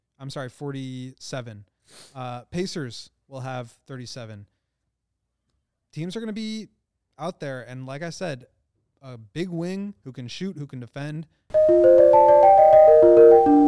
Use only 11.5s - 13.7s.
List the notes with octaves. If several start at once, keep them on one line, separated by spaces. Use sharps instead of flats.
D#5
F4
C5
D5
A5
D5
G5
D#5
D#5
A#4
F4
A#4
G5
D4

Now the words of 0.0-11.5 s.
I'm sorry, 47. Uh, Pacers will have 37. Teams are going to be out there. And like I said, a big wing who can shoot, who can defend,